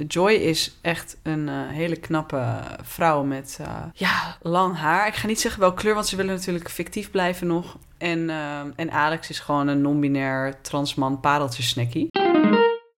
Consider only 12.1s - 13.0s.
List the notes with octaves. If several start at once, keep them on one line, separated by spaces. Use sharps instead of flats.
G4
F4
D#4
G#3
A#4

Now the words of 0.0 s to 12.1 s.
Joy is echt een hele knappe vrouw met ja, lang haar. Ik ga niet zeggen welke kleur, want ze willen natuurlijk fictief blijven nog. En, uh, en Alex is gewoon een non-binair transman pareltjesnackie.